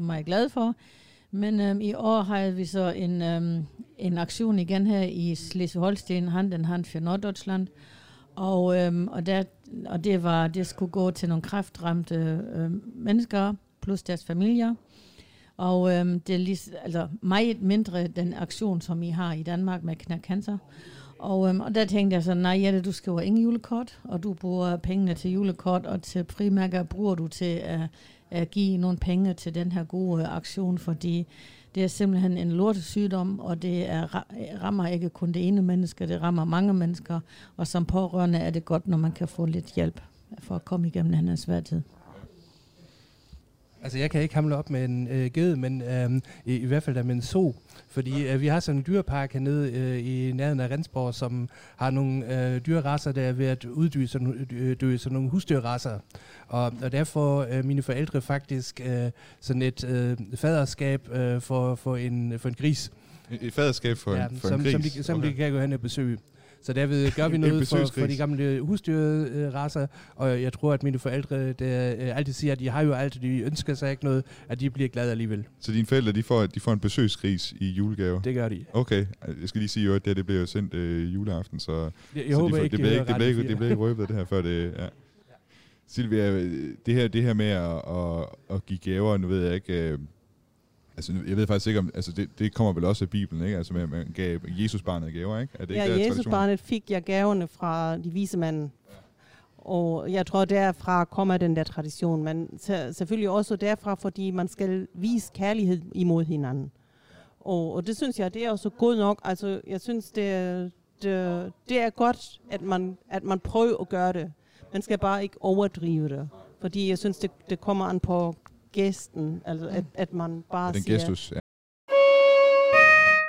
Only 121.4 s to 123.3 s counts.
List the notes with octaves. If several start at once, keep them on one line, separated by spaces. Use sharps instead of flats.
C#5
D#5